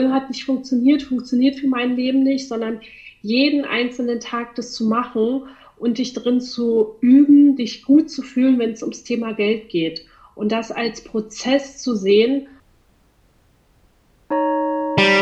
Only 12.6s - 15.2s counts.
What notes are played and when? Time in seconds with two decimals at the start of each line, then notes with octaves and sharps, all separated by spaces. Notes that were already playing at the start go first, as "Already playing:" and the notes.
14.30 D#4 C#5 A#5
14.98 G3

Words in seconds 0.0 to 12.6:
öh, hat nicht funktioniert, funktioniert für mein Leben nicht, sondern jeden einzelnen Tag das zu machen und dich drin zu üben, dich gut zu fühlen, wenn es ums Thema Geld geht. Und das als Prozess zu sehen